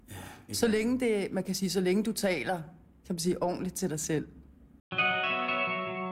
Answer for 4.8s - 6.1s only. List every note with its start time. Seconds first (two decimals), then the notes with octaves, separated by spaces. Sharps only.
4.92 F#3
4.98 D#5 F#5
5.11 F#3
5.23 C#5 E5
5.30 B3
5.48 F#3 C#5 E5
5.67 F#3
5.87 F#3